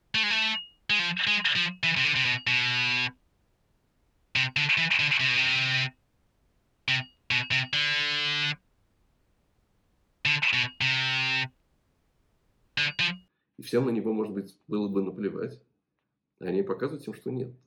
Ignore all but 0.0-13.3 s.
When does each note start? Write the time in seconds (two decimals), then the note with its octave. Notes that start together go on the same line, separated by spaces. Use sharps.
0.15 A3
0.23 G#3
0.30 A3
0.90 G#3
0.99 F3
1.27 G#3
1.56 F3
1.83 E3
1.97 C3
2.05 D3
2.16 C3
2.25 B2
2.47 B2
4.36 C3
4.57 D3
4.78 E3
5.00 D3
5.20 C3
5.29 B2
5.37 C3
6.88 C3
7.31 B2
7.52 C3
7.73 D3
10.26 D3
10.53 B2
10.81 C3
12.78 D3
13.00 F3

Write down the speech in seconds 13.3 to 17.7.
И всем на него, может быть, было бы наплевать. Они показывают им, что нет.